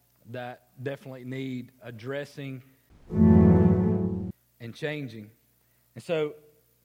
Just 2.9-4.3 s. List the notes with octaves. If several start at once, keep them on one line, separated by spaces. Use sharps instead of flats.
F2 G#2 E3 F#3 A3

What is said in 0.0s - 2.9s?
that definitely need addressing